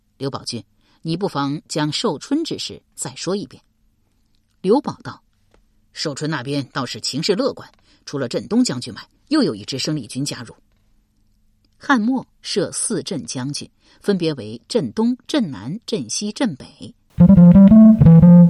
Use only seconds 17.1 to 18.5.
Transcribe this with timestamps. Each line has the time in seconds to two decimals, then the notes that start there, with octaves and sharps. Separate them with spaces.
17.20 F3
17.29 G3
17.37 F3
17.55 G3
17.71 A3
18.01 D3
18.05 E3
18.22 F3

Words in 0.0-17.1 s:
刘宝俊，你不妨将寿春之事再说一遍。刘宝道：“寿春那边倒是情势乐观，除了镇东将军外，又有一支生力军加入。”汉末设四镇将军，分别为镇东、镇南、镇西、镇北，